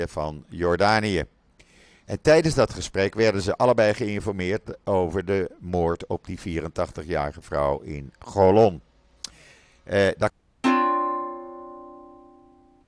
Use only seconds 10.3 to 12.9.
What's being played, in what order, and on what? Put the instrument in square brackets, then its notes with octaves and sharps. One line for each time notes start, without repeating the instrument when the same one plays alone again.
[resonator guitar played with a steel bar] C4 D4 F4 C#5 D5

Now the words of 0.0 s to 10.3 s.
van Jordanië. En tijdens dat gesprek werden ze allebei geïnformeerd over de moord op die 84-jarige vrouw in Golon. Daar